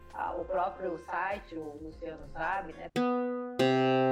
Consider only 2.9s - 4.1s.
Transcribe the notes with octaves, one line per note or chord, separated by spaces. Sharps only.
B3
C3